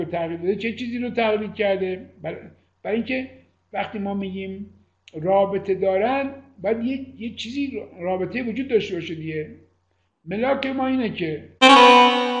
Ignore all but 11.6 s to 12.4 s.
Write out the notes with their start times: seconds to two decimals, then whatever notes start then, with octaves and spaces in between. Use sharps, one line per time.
11.62 C4
11.69 C#4
11.76 B3